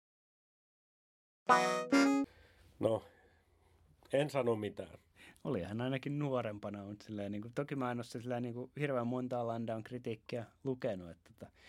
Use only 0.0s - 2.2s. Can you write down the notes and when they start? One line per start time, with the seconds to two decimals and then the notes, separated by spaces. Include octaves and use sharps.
1.49 E3 F#3 B3 D#5
1.92 G3 A#3 C#4 F4
2.05 G#4